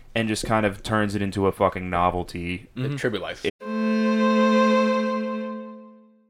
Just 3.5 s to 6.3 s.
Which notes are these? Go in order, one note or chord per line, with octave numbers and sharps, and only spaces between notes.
A3 C5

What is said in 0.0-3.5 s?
and just kind of turns it into a fucking novelty. It mm-hmm. trivializes it.